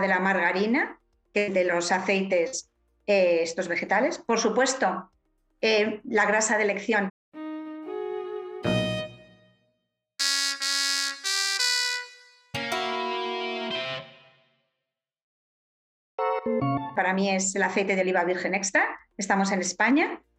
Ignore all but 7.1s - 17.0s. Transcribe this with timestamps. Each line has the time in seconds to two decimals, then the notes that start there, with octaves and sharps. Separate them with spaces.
7.34 D#4
7.84 F#4 G#4
8.64 B1 A#2 B3 D#5
10.20 C#4
10.61 C#4
11.24 G4
11.59 B4
12.55 A#3 C#4
12.72 E4 F#4
13.71 C5 E5
16.18 A4 C5 F#5 A#5 C#6 E6
16.46 A#3 A4 C5
16.61 C3 C#4 F5 C#6
16.77 A5